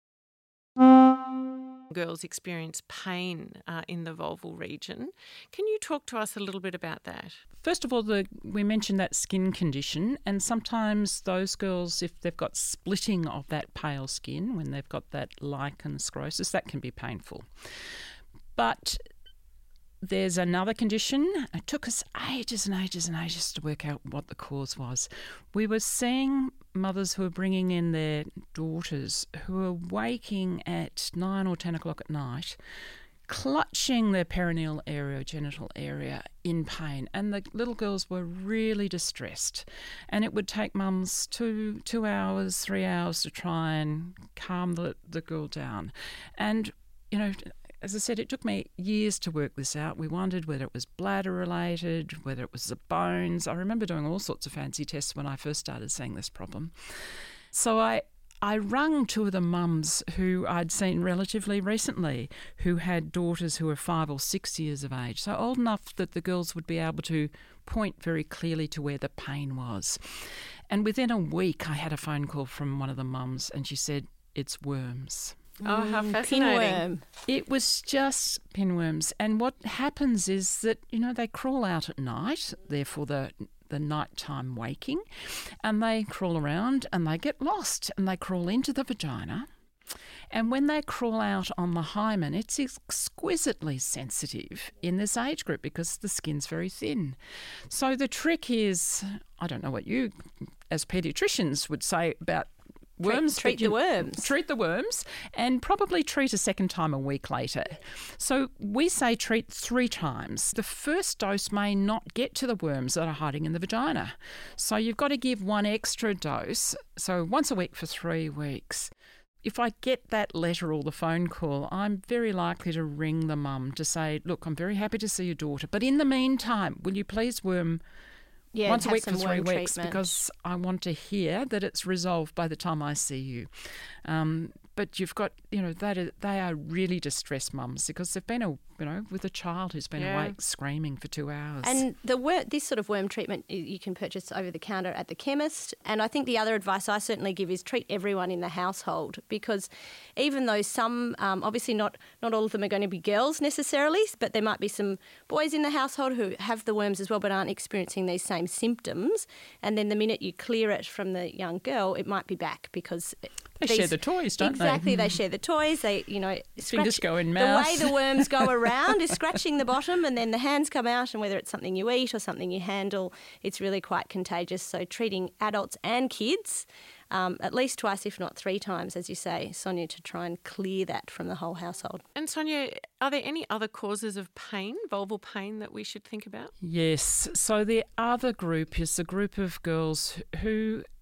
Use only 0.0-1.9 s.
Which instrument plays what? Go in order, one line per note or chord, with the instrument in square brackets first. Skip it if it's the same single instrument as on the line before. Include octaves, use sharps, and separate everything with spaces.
[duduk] C4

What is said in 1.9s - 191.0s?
girls experience pain uh, in the vulval region. Can you talk to us a little bit about that? First of all, the, we mentioned that skin condition, and sometimes those girls, if they've got splitting of that pale skin, when they've got that lichen sclerosus, that can be painful. But there's another condition. It took us ages and ages and ages to work out what the cause was. We were seeing mothers who were bringing in their daughters who were waking at nine or ten o'clock at night, clutching their perineal area, genital area in pain, and the little girls were really distressed. And it would take mums two two hours, three hours to try and calm the, the girl down. And you know, as I said, it took me years to work this out. We wondered whether it was bladder related, whether it was the bones. I remember doing all sorts of fancy tests when I first started seeing this problem. So I I rung two of the mums who I'd seen relatively recently who had daughters who were five or six years of age, so old enough that the girls would be able to point very clearly to where the pain was. And within a week, I had a phone call from one of the mums, and she said, It's worms. Oh, how mm, fascinating. Pinworm. It was just pinworms. And what happens is that, you know, they crawl out at night, therefore the the nighttime waking, and they crawl around and they get lost and they crawl into the vagina. And when they crawl out on the hymen, it's exquisitely sensitive in this age group because the skin's very thin. So the trick is I don't know what you, as paediatricians, would say about worms. treat you- the worms. Treat the worms and probably treat a second time a week later. So we say treat three times. The first dose may not get to the worms that are hiding in the vagina. So you've got to give one extra dose. So once a week for three weeks. If I get that letter or the phone call, I'm very likely to ring the mum to say, Look, I'm very happy to see your daughter, but in the meantime, will you please worm Yeah, once a week for three weeks treatment. because I want to hear that it's resolved by the time I see you. Um, but you've got, you know, that they are really distressed mums because they've been, a, you know, with a child who's been Yeah. awake screaming for two hours. And the wor- this sort of worm treatment you can purchase over the counter at the chemist. And I think the other advice I certainly give is treat everyone in the household because even though some, um, obviously not not all of them are going to be girls necessarily, but there might be some boys in the household who have the worms as well but aren't experiencing these same symptoms. And then the minute you clear it from the young girl, it might be back because They share the toys, don't they? exactly, they? share the toys. They, you know, Fingers scratch- go in mouth. The way the worms go around is scratching the bottom, and then the hands come out. And whether it's something you eat or something you handle, it's really quite contagious. So treating adults and kids um, at least twice, if not three times, as you say, Sonia, to try and clear that from the whole household. And Sonia, are there any other causes of pain, vulval pain, that we should think about? Yes. So the other group is the group of girls who